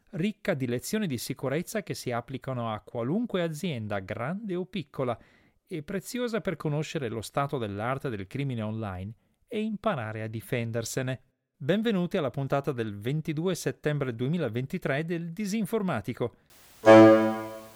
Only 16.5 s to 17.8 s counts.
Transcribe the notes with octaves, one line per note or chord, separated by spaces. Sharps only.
A2